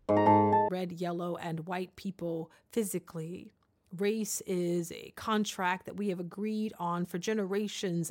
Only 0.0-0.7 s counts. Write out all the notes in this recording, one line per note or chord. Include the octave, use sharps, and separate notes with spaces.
G#2
A#5
G#2 A5
A5